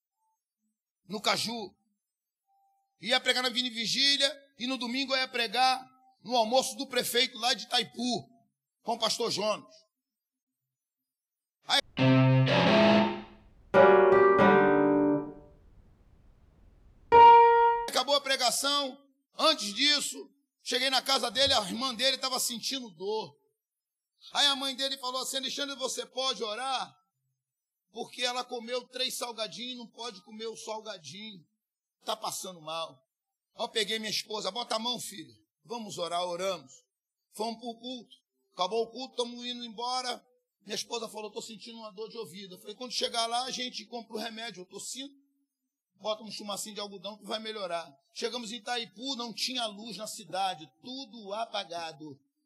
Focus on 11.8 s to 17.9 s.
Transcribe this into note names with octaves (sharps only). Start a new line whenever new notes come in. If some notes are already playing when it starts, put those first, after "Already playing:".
C3 C4
F3 C#4 F#4 B4 C#5 D5
G#3 E4 F4 G#4 E5 G5
G3 A#3 C#4 F#4
G4
D3 G3 D#4
A#4